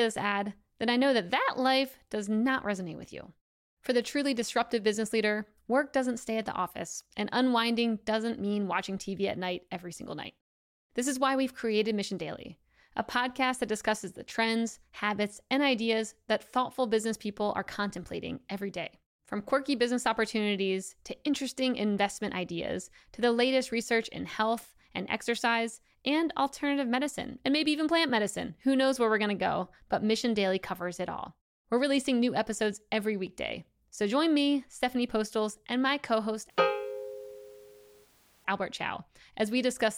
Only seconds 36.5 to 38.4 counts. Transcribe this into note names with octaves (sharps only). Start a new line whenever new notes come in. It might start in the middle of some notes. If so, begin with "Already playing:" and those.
G#4 A#4 C5 G#5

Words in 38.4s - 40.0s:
Albert Chow as we discuss